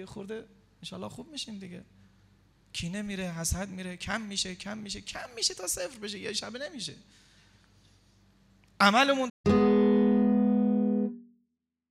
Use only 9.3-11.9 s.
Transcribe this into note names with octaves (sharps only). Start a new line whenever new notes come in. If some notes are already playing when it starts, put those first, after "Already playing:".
G#3 B3